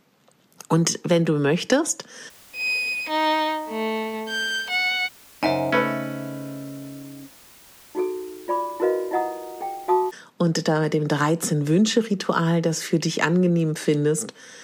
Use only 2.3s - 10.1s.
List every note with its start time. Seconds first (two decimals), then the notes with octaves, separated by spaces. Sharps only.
2.57 D#7
3.09 D#4
3.69 A3
4.28 G6
4.70 F#5
5.43 F#2 C#3 D#4 C5 E5 G#5
5.72 A3 C#4 A4 B4
7.95 D#4 F#4 G#4 A4
8.48 F4 D5 B5 D6
8.80 E4 F#4 A#4 B4 D#5 F5
9.11 E4 F4 D#5 F#5 A#5 D#6
9.61 G#4 G5
9.88 F#4 F5 A5 D6 D#6